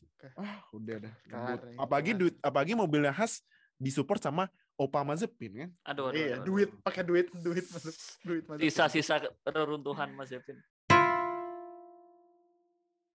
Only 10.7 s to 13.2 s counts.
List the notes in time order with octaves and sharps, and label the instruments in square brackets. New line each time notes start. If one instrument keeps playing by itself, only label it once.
[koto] E4 F4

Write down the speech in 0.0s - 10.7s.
Ah, udah dah. Apalagi Kelar. duit apalagi mobilnya khas disupport sama Opa Mazepin kan. Aduh, aduh, iya, aduh, duit pakai duit duit masuk duit masuk. Sisa-sisa reruntuhan Mas Evin.